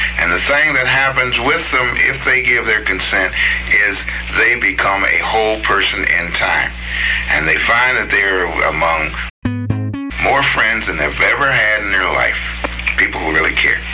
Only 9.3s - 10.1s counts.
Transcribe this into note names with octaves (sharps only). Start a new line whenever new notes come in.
G#2 B3
G#2 C4
C#4